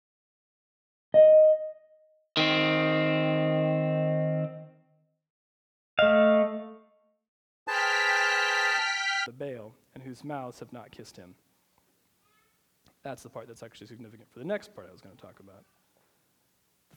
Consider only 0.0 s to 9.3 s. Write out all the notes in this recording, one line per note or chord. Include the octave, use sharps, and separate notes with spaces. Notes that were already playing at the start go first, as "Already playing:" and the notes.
D#5
D#3 C4
A3 D#5 F5
G#4 B4 C5 G5 A5 F6 B6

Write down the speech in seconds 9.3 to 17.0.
to Baal, and whose mouths have not kissed him. That's the part that's actually significant for the next part I was going to talk about. The